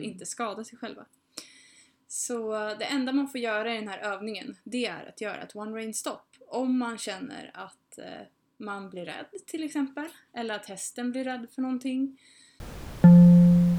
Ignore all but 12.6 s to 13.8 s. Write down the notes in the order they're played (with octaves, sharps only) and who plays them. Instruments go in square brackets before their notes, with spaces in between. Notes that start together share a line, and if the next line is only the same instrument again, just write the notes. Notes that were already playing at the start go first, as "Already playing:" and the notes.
[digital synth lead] F3